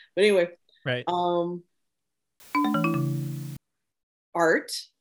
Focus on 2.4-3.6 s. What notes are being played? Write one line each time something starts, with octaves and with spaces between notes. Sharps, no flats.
D4
A3
E3
E4
C#3